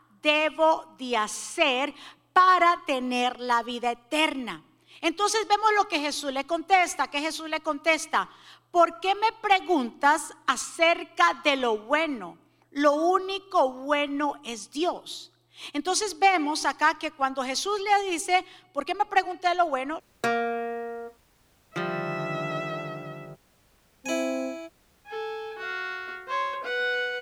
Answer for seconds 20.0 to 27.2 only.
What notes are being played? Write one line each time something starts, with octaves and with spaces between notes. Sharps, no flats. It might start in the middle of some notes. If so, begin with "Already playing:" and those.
A#3
D3 D#3 F3 G3 E5
C4 E4 G#5
A4 G#5
F#4 F5
C5 C#5
B4 F#5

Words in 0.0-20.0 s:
debo de hacer para tener la vida eterna? Entonces vemos lo que Jesús le contesta, que Jesús le contesta, ¿por qué me preguntas acerca de lo bueno? lo único bueno es Dios. Entonces vemos acá que cuando Jesús le dice, ¿por qué me pregunté lo bueno?